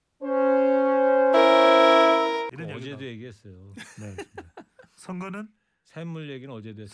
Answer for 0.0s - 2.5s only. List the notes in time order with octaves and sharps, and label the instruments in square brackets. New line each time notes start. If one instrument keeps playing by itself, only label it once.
[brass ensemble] C#4 C5
[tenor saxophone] E4 [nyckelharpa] A#4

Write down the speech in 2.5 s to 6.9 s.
이런 그거 얘기가 어제도 얘기했어요. 네. 선거는 샘물 얘기는 어제도 했어요.